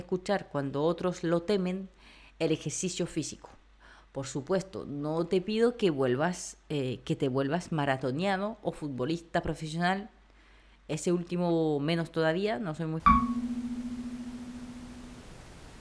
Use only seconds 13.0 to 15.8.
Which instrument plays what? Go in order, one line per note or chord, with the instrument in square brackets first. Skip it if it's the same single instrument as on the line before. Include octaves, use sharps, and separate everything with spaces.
[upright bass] A#3 B3 [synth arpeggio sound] C#6